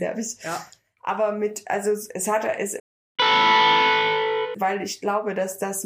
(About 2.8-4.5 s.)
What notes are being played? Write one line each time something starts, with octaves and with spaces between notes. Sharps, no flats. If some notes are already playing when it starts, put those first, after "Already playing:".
A4 B4